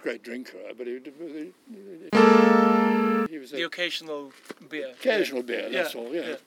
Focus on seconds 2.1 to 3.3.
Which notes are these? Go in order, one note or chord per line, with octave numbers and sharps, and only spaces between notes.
G#3 A#3 A4